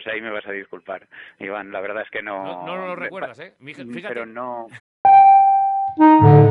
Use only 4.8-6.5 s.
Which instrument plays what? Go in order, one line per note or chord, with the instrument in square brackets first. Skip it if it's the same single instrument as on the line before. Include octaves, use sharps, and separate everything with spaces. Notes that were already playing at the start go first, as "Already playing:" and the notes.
[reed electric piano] G5
[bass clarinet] D#4
[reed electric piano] A2 [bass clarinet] D3